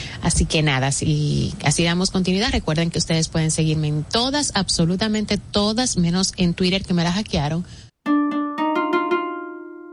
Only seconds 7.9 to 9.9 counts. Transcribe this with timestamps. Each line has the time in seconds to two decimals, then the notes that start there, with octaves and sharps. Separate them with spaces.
8.06 D4
8.31 D4
8.58 D#4
8.75 F4
8.93 F4
9.11 F4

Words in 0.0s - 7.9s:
Así que nada, si así damos continuidad, recuerden que ustedes pueden seguirme en todas, absolutamente todas, menos en Twitter que me la hackearon,